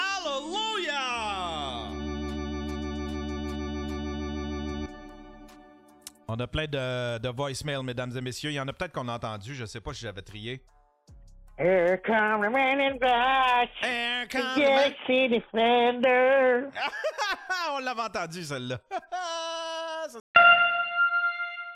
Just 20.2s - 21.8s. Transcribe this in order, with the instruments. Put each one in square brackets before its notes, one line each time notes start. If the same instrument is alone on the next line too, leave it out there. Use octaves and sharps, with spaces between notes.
[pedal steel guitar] F5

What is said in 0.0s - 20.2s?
Alléluia! On a plein de, de voicemails, mesdames et messieurs. Il y en a peut-être qu'on a entendu. Je sais pas si j'avais trié. Here come the man in black. Here The comes the- Galaxy Defender. On l'avait entendu, celle-là. Ça,